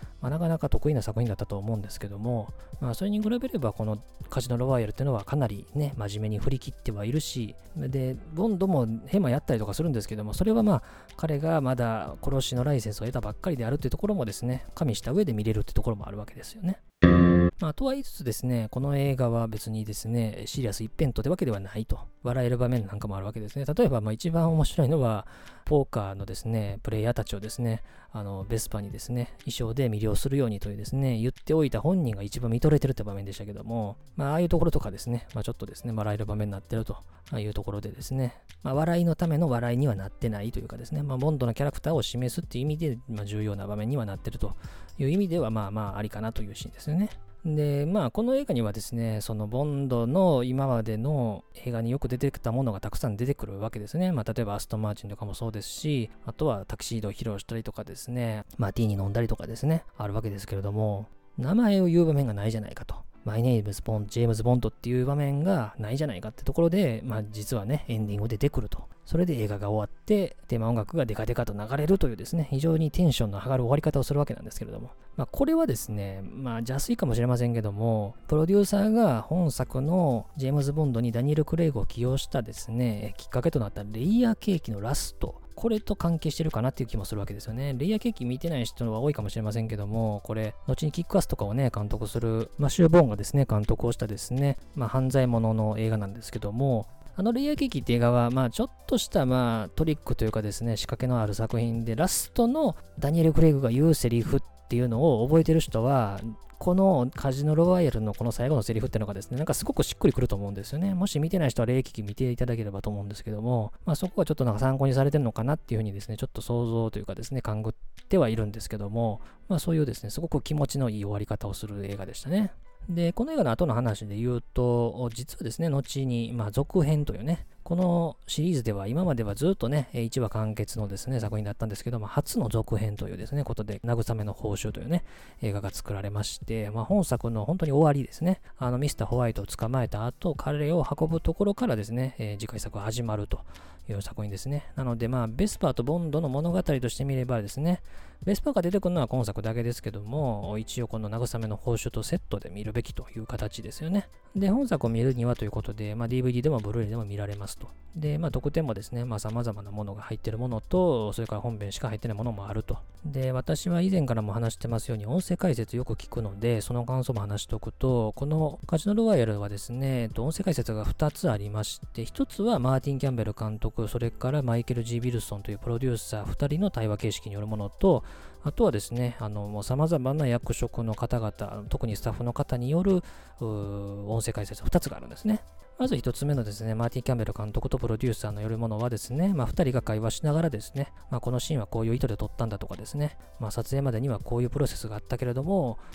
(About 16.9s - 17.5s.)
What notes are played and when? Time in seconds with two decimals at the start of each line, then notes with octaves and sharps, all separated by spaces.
17.04 F2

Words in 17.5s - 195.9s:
まあ、とは言いつつですね、この映画は別にですね、シリアス一辺倒ってわけではないと。笑える場面なんかもあるわけですね。例えば、まあ一番面白いのは、ポーカーのですね、プレイヤーたちをですね、あの、ベスパにですね、衣装で魅了するようにというですね、言っておいた本人が一番見とれてるって場面でしたけども、まあ、ああいうところとかですね、まあちょっとですね、笑える場面になってるというところでですね、まあ笑いのための笑いにはなってないというかですね、まあボンドのキャラクターを示すっていう意味で、まあ重要な場面にはなってるという意味では、まあまあありかなというシーンですよね。で、まあ、この映画にはですね、そのボンドの今までの映画によく出てきたものがたくさん出てくるわけですね。まあ、例えばアストマーチンとかもそうですし、あとはタキシードを披露したりとかですね、マーティーに飲んだりとかですね、あるわけですけれども、名前を言う場面がないじゃないかと。マイネームズ・ボン、ジェームズ・ボンドっていう場面がないじゃないかってところで、まあ実はね、エンディングで出てくると。それで映画が終わって、テーマ音楽がデカデカと流れるというですね、非常にテンションの上がる終わり方をするわけなんですけれども。まあこれはですね、まあ邪推かもしれませんけども、プロデューサーが本作のジェームズ・ボンドにダニエル・クレイグを起用したですね、きっかけとなったレイヤーケーキのラストこれと関係してるかなっていう気もするわけですよね。レイヤーケーキ見てない人は多いかもしれませんけども、これ、後にキックアスとかをね、監督する、マシュー・ボーンがですね、監督をしたですね、まあ、犯罪者の映画なんですけども、あのレイヤーケーキって映画は、まあちょっとしたまあトリックというかですね、仕掛けのある作品で、ラストのダニエル・クレイグが言うセリフっていうのを覚えてる人は、このカジノロワイヤルのこの最後のセリフってのがですね、なんかすごくしっくりくると思うんですよね。もし見てない人は霊気見ていただければと思うんですけども、まあそこはちょっとなんか参考にされてるのかなっていうふうにですね、ちょっと想像というかですね、勘ぐってはいるんですけども、まあそういうですね、すごく気持ちのいい終わり方をする映画でしたね。で、この映画の後の話で言うと、実はですね、後に、まあ続編というね、このシリーズでは今まではずっとね、1話完結のですね、作品だったんですけども、初の続編というですね、ことで、慰めの報酬というね、映画が作られまして、まあ本作の本当に終わりですね、あのミスターホワイトを捕まえた後、彼を運ぶところからですね、えー、次回作が始まるという作品ですね。なのでまあ、ベスパーとボンドの物語としてみればですね、ベスパーが出てくるのは今作だけですけども、一応この慰めの報酬とセットで見るべきという形ですよね。で、本作を見るにはということで、まあ DVD でもブルーレイでも見られますと。で、まあ特典もですね、まあ様々なものが入ってるものと、それから本編しか入ってないものもあると。で、私は以前からも話してますように、音声解説よく聞くので、その感想も話しておくと、このカジノロワイヤルはですね、音声解説が2つありまして、1つはマーティン・キャンベル監督、それからマイケル・ G・ ビルソンというプロデューサー2人の対話形式によるものと、あとはですね、あの、もう様々な役職の方々、特にスタッフの方による、音声解説2つがあるんですね。まず一つ目のですね、マーティン・キャンベル監督とプロデューサーのよるものはですね、まあ二人が会話しながらですね、まあこのシーンはこういう意図で撮ったんだとかですね、まあ撮影までにはこういうプロセスがあったけれども、